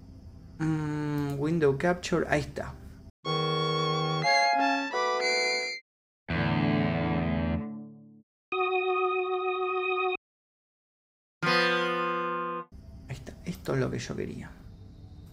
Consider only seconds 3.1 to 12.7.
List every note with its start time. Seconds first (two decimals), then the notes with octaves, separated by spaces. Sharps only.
3.26 E2 D#3 C#6
4.24 C#5 F5 G#5 C7
4.56 C#4 A5
4.93 A3 F#4 B4 B5 D6
5.22 C7 D7
6.30 E2 A2 D3
8.52 F#4 D#6
11.42 F3 B3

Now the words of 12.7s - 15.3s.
Ahí está. Esto es lo que yo quería.